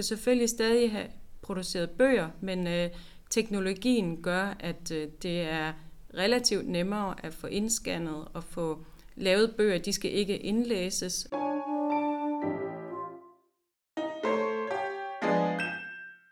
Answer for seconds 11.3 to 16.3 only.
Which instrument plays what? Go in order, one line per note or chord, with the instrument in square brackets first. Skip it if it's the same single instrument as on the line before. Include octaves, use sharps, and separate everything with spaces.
[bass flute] D4 [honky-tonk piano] C#5 G#5
[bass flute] D4
[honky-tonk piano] A5 D7
A1 G4 B6
[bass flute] F4
[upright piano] D#4
A3 C5 C#5
G4 C#5
F3 G#3 B3 D4 G#4
G6 E7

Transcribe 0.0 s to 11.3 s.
selvfølgelig stadig have produceret bøger, men øh, teknologien gør, at øh, det er relativt nemmere at få indscannet og få lavet bøger. De skal ikke indlæses,